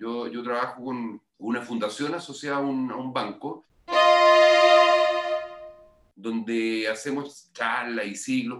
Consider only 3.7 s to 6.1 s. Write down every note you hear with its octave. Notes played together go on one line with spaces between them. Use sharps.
F4 D#5